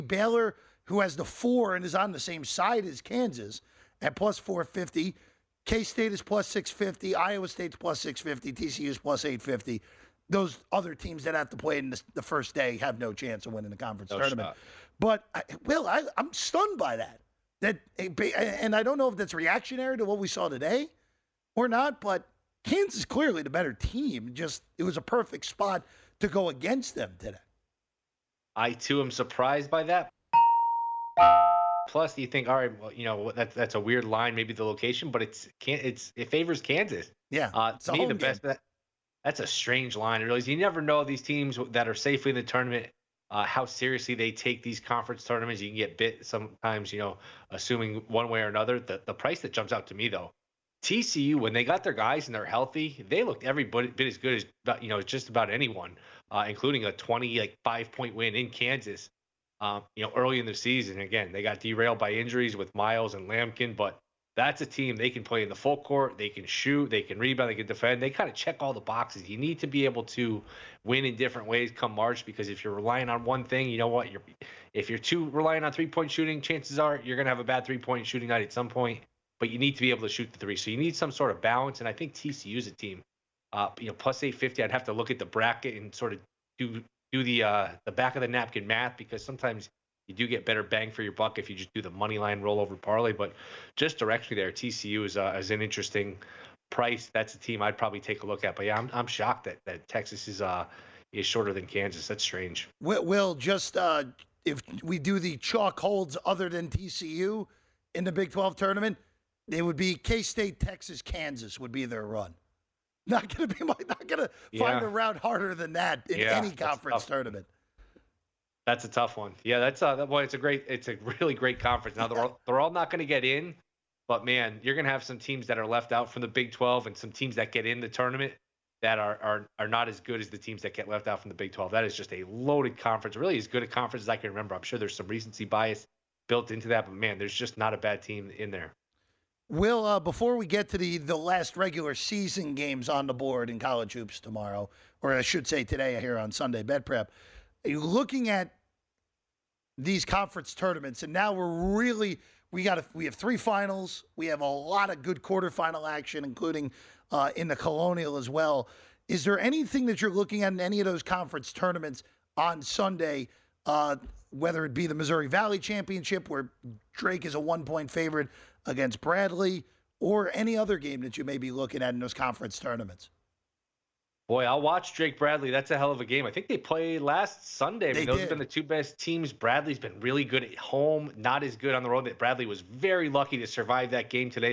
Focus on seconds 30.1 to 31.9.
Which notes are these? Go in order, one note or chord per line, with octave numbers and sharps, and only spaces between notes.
A#5
F5 A5 D#6 E6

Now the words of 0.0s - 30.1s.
Baylor, who has the four and is on the same side as Kansas, at plus four fifty. K State is plus six fifty. Iowa State's plus six fifty. TCU is plus eight fifty. Those other teams that have to play in the, the first day have no chance of winning the conference No tournament. shot. But I, Will, I, I'm stunned by that. That eh, eh, and I don't know if that's reactionary to what we saw today or not, but Kansas is clearly the better team. Just it was a perfect spot to go against them today. I too am surprised by that.